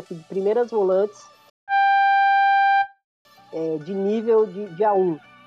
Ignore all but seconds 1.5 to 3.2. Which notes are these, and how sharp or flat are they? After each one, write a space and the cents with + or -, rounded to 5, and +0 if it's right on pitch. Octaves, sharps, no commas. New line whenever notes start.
G5 +15